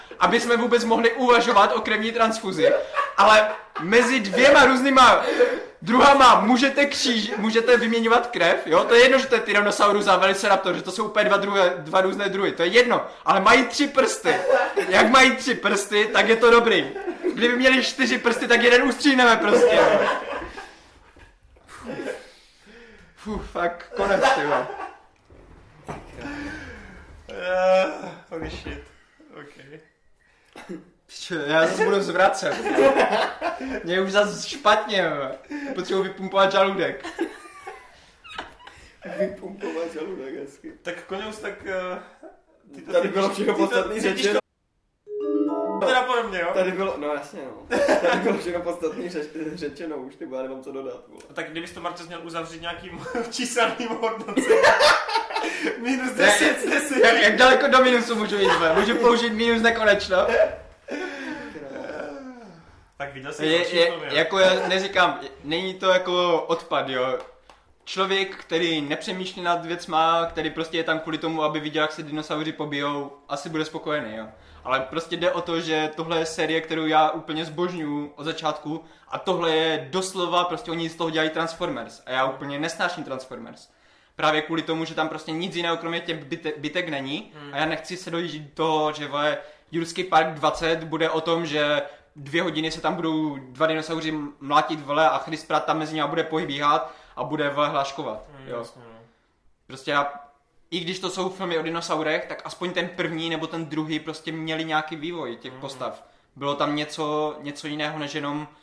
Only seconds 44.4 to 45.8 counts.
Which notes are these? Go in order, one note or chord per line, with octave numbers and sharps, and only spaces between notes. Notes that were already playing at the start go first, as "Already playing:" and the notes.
G#4
D4 D#4 G#4 D5
E4 B4
E5 F5 A5 B5 D#6 E6
G3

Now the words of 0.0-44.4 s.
aby jsme vůbec mohli uvažovat o krevní transfuzi. Ale mezi dvěma různýma druhama můžete kříž, můžete vyměňovat krev, jo? To je jedno, že to je Tyrannosaurus a Velociraptor, že to jsou úplně dva, druhé, dva různé druhy, to je jedno. Ale mají tři prsty. Jak mají tři prsty, tak je to dobrý. Kdyby měli čtyři prsty, tak jeden ustříneme prostě. Fuh, fakt, konec, ty vole. Uh, holy shit. Okay. Já zase budu zvracet. Mě už zase špatně. Potřebuji vypumpovat žaludek. Vypumpovat žaludek hezky. Tak Koněus, tak... Uh, ty to Tady bylo všechno ty podstatný řečeno.